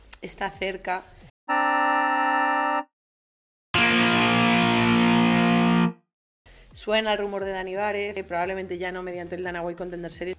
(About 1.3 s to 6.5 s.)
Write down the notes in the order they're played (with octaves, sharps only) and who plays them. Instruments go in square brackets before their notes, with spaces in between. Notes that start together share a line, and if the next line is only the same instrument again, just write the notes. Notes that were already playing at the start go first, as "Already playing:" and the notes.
[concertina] C4 D4 D5 A#5 E6
[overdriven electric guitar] F3 A#3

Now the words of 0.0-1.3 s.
está cerca,